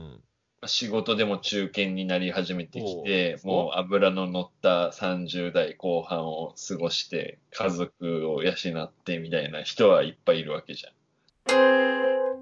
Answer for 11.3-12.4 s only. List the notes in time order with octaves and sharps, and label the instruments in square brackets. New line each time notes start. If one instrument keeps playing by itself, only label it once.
[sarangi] C4 [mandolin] G#4 [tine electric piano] B4 C5